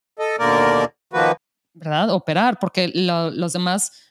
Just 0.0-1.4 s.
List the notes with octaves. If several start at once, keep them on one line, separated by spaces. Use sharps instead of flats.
A4 D#5
D#2 B2 D3 A#3 A#4 D5
D#3 F3 A#3 F#4 B4